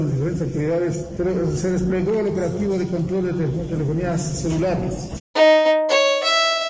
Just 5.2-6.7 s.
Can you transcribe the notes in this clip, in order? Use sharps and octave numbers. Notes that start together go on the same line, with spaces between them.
D#4
C#5
E5